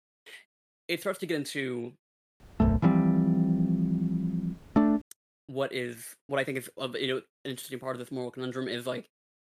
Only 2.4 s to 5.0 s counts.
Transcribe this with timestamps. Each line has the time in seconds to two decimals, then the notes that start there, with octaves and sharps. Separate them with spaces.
2.60 D1 B1 F#2 A3
2.82 E3 F3 G3 C4
4.76 A3 D4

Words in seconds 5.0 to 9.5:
what is what I think is of you know an interesting part of this moral conundrum is like